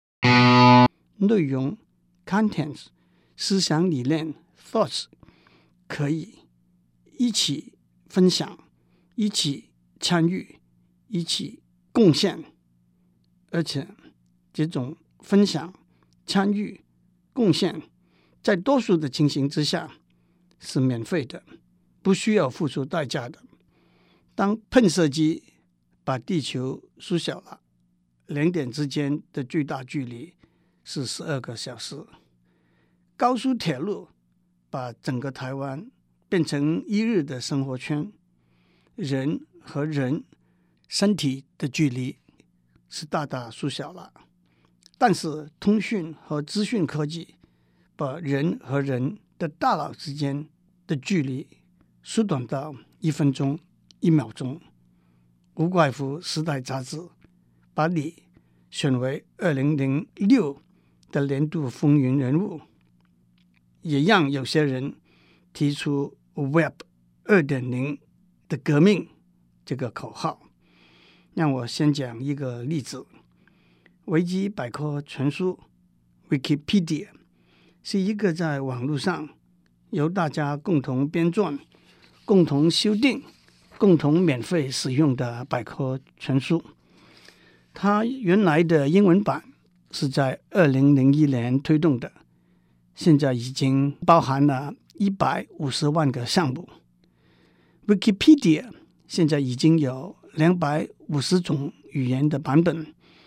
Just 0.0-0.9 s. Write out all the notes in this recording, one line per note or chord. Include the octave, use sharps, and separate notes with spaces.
B2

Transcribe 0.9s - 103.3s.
内容 （contents）、思想理念 （thoughts） 可以一起分享、一起参与。一起贡献，而且这种分享、参与、贡献，在多数的情形之下是免费的，不需要付出代价的。当喷射机把地球缩小了，两点之间的最大距离是十二个小时；高速铁路把整个台湾变成一日的生活圈，人和人。身体的距离是大大缩小了，但是通讯和资讯科技把人和人的大脑之间的距离缩短到一分钟、一秒钟。无怪乎《时代》杂志把你选为二零零六的年度风云人物，也让有些人 提出 “Web 二点零”的革命这个口号。让我先讲一个例子，维基百科全书 （Wikipedia） 是一个在网络上由大家共同编撰、共同修订、共同免费使用的百科全书。它原来的英文版是在二零零一年推动的，现在已经包含了一百五十万个项目。Wikipedia 现在已经有两百五十种语言的版本，